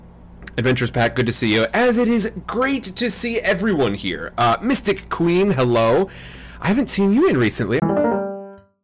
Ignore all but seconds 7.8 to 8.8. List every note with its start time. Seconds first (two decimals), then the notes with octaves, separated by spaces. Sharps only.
7.82 E3
7.89 G3
7.97 D4
8.04 A#3
8.11 G3